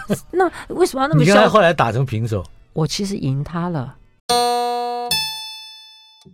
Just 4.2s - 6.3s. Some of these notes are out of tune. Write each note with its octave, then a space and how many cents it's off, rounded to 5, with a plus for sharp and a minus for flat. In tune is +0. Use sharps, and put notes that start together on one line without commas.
B3 -40
A5 -10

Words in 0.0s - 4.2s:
那为什么要那么？你刚才后来打成平手，我其实赢他了，